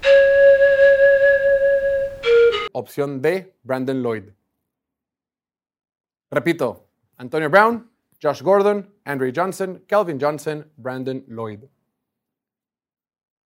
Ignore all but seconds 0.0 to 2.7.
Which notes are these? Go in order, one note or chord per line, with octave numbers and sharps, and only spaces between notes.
C#5
A#4
G#4